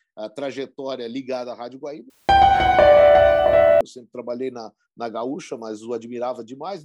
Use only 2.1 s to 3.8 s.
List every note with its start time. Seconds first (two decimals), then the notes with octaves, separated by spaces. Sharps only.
2.29 G5
2.42 F#5
2.60 F#5
2.79 D5
2.97 E5
3.15 F#5
3.46 D5
3.53 E5